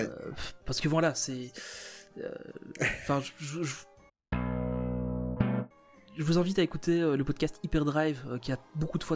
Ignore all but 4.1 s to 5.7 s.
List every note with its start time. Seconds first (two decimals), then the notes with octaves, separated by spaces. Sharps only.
4.32 B1
5.40 B2 G3 A3